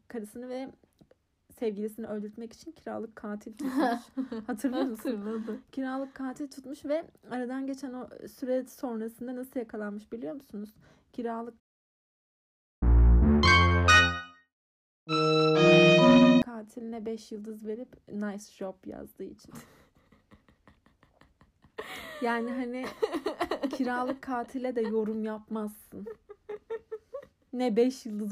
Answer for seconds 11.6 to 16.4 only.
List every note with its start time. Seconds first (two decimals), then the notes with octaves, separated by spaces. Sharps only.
12.82 A#1
13.22 D2
13.43 F2 C6 C#6 G6
13.88 D#6 F#6 A#6
15.10 D#3 E6
15.55 E3 F#3 F4 D#5
15.98 B3 C4 C#5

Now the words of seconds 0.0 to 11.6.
karısını ve sevgilisini öldürtmek için kiralık katil tutmuş. Hatırlıyor musun? Hatırladım. Kiralık katil tutmuş ve aradan geçen o süre sonrasında nasıl yakalanmış biliyor musunuz? Kiralık